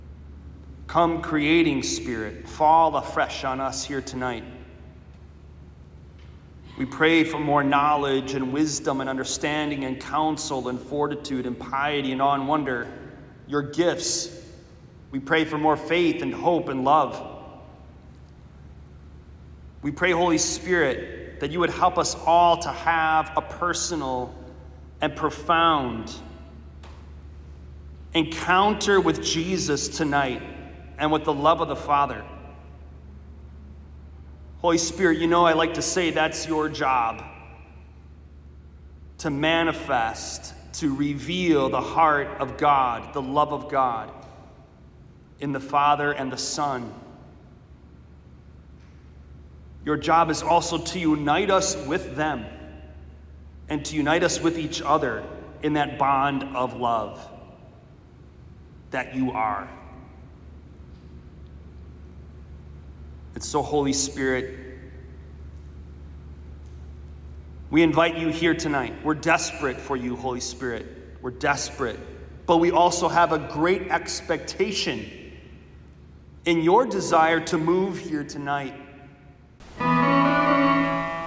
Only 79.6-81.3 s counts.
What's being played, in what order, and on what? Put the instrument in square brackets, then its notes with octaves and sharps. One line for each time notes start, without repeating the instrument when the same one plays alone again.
[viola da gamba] E3 [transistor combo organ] B3
[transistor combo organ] C#4
D4
C#4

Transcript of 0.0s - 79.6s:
Come, creating Spirit. Fall afresh on us here tonight. We pray for more knowledge and wisdom and understanding and counsel and fortitude and piety and awe and wonder, your gifts. We pray for more faith and hope and love. We pray, Holy Spirit, that you would help us all to have a personal and profound encounter with Jesus tonight and with the love of the Father. Holy Spirit, you know I like to say that's your job to manifest, to reveal the heart of God, the love of God in the Father and the Son. Your job is also to unite us with them and to unite us with each other in that bond of love that you are. And so, Holy Spirit, we invite you here tonight. We're desperate for you, Holy Spirit. We're desperate. But we also have a great expectation in your desire to move here tonight.